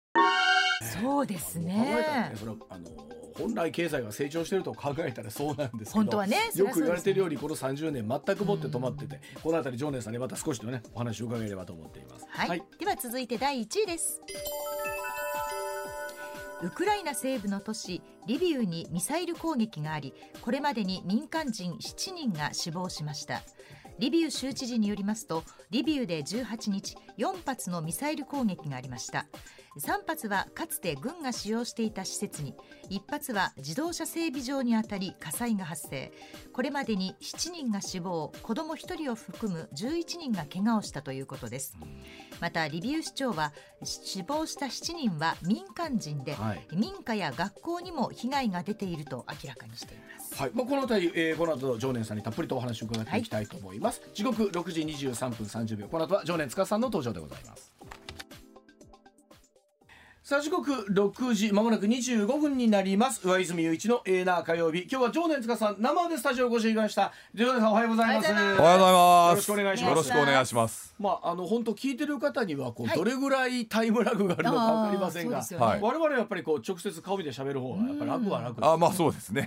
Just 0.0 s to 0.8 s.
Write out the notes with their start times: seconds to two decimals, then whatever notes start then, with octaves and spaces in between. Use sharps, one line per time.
0.15 E4 G4 F#5 F6 G6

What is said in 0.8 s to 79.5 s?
そうですね。考えたらねそれあの本来経済が成長してると考えたらそうなんですけど本当はねよく言われてるようにこの30年全くもって止まっててこの辺り常念さんにまた少しでねお話を伺えればと思っています、はい、はい、では続いて第1位です ウクライナ西部の都市リビウにミサイル攻撃がありこれまでに民間人7人が死亡しました。リビウ州知事によりますとリビウで18日4発のミサイル攻撃がありました。3発はかつて軍が使用していた施設に 1発は自動車整備場にあたり火災が発生。これまでに7人が死亡子ども1人を含む11人が怪我をしたということです。またリビウ市長は死亡した7人は民間人で、はい、民家や学校にも被害が出ていると明らかにしています、はい。まあ、この辺り、えー、この後常念さんにたっぷりとお話を伺っていきたいと思います、はいます。時刻6時23分30秒。この後は常連司さんの登場でございます。さあ時刻6時まもなく25分になります。上泉雄一のエーナー火曜日。今日は常年塚さん生でスタジオお越しいただきました。常年さんおはようございます。おはようございます。よろしくお願いします。よろしくお願いします。まああの本当聞いてる方にはこう、はい、どれぐらいタイムラグがあるのかわかりませんが、ね、我々はやっぱりこう直接顔で喋る方がやっぱり楽は楽あまあそうですね。